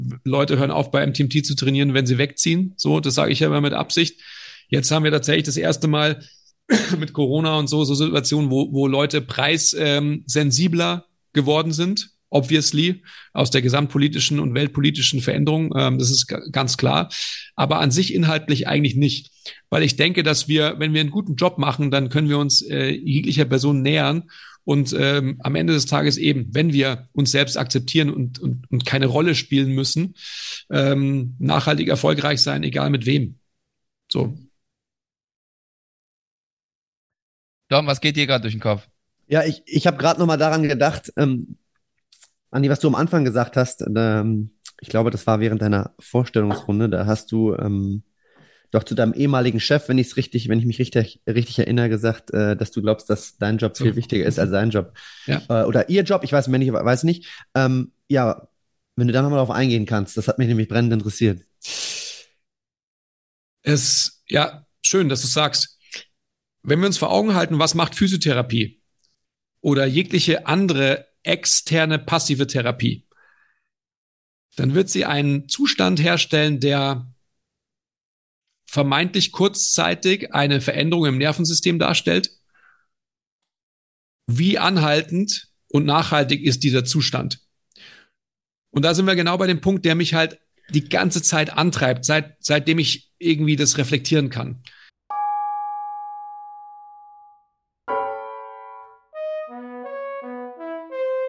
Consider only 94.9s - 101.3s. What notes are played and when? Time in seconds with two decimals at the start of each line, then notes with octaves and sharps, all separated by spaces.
95.10 G#5 D6
97.88 A4 C#5 G5 B5 C#6 F6
99.14 D#5
99.50 B3
99.84 C#5
100.22 B3
100.58 E4
100.91 C5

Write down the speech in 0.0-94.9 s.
Leute hören auf, bei MTMT zu trainieren, wenn sie wegziehen. So, das sage ich ja immer mit Absicht. Jetzt haben wir tatsächlich das erste Mal mit Corona und so, so Situationen, wo, wo Leute preissensibler geworden sind, obviously, aus der gesamtpolitischen und weltpolitischen Veränderung. Ähm, das ist ganz klar. Aber an sich inhaltlich eigentlich nicht. Weil ich denke, dass wir, wenn wir einen guten Job machen, dann können wir uns äh, jeglicher Person nähern und ähm, am Ende des Tages eben, wenn wir uns selbst akzeptieren und, und, und keine Rolle spielen müssen, ähm, nachhaltig erfolgreich sein, egal mit wem. So. Dom, was geht dir gerade durch den Kopf? Ja, ich, ich habe gerade noch mal daran gedacht, ähm, Andi, was du am Anfang gesagt hast, ähm, ich glaube, das war während deiner Vorstellungsrunde, da hast du ähm, doch zu deinem ehemaligen Chef, wenn ich es richtig, wenn ich mich richtig, richtig erinnere, gesagt, äh, dass du glaubst, dass dein Job viel wichtiger ist als sein Job. Ja. Äh, oder ihr Job, ich weiß mir nicht, weiß nicht. Ähm, ja, wenn du da nochmal darauf eingehen kannst, das hat mich nämlich brennend interessiert. Es, ja, schön, dass du sagst. Wenn wir uns vor Augen halten, was macht Physiotherapie oder jegliche andere externe passive Therapie, dann wird sie einen Zustand herstellen, der vermeintlich kurzzeitig eine Veränderung im Nervensystem darstellt. Wie anhaltend und nachhaltig ist dieser Zustand? Und da sind wir genau bei dem Punkt, der mich halt die ganze Zeit antreibt, seit, seitdem ich irgendwie das reflektieren kann.